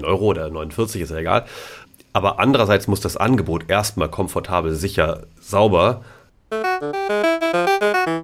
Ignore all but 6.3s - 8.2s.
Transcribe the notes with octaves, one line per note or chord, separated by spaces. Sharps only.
A3
F#4
D3
G4
G#3
E4
E4
F3
G4
G#3
F#4
E3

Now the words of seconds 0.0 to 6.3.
Euro oder 49, ist ja egal. Aber andererseits muss das Angebot erstmal komfortabel, sicher, sauber